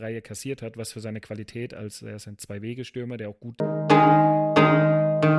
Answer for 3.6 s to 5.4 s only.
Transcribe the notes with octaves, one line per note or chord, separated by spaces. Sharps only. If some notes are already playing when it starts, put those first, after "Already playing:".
Already playing: D#3 G#3 D#4 G#4
D#3 G#3 D#4 G#4
D#3 G#3 D#4 G#4
D#3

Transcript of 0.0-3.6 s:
Reihe kassiert hat, was für seine Qualität als er ist ein Zwei-Wege-Stürmer, der auch gut